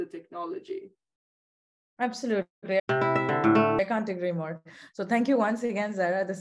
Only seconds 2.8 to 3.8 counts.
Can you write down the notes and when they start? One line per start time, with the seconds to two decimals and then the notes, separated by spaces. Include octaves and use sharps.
2.89 C3
3.01 E4
3.15 E5
3.29 D3
3.44 A2
3.55 A3